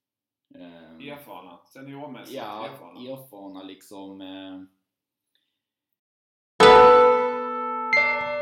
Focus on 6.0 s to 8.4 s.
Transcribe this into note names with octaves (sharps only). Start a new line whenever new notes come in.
B3 A4 B4
D5 C7